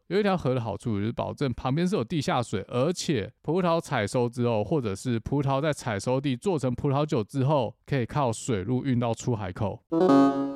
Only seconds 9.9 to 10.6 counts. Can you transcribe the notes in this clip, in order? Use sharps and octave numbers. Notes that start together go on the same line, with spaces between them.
E3
F#3
C#3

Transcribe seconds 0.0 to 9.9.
有一条河的好处就是保证旁边是有地下水，而且葡萄采收之后，或者是葡萄在采收地做成葡萄酒之后，可以靠水路运到出海口。